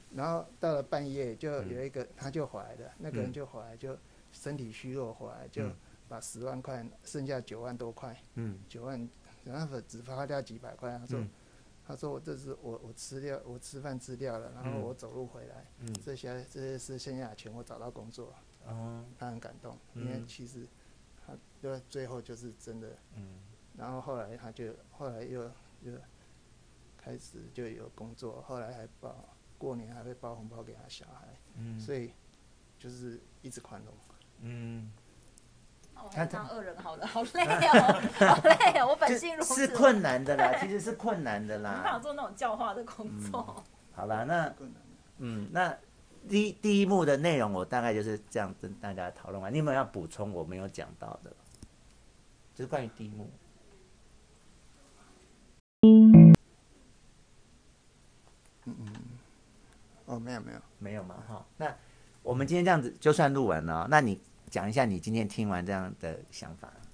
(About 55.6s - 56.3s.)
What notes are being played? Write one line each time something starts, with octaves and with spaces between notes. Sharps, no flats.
A3
E3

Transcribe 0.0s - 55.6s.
然后到了半夜，就有一个他就回来了，那个人就回来，就身体虚弱回来，就把十万块剩下九万多块，嗯，九万然后只发掉几百块。他说他说我这是我我吃掉我吃饭吃掉了，然后我走路回来，嗯，这些这些是剩下的钱，我找到工作，哦，他很感动，因为其实他就最后就是真的，嗯，然后后来他就后来又又开始就有工作，后来还包过年还会包红包给他小孩，嗯，所以就是一直宽容，嗯。他当恶人好了，好累哦，好累哦。我本性如此，是困难的啦， 其实是困难的啦。没办法做那种教化的工作。嗯、好了，那嗯，那第一第一幕的内容，我大概就是这样跟大家讨论完。你有没有要补充我没有讲到的？就是关于第一幕。